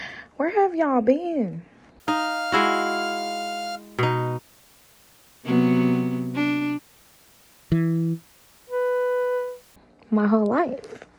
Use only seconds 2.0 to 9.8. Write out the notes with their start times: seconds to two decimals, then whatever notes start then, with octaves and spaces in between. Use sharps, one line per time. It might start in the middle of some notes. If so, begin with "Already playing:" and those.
2.08 D#4 F5 F6
2.52 G#3 E4 F#4
3.99 B2 D#4
5.46 C3 F#3 B3
6.35 D4
7.72 E3
8.70 B4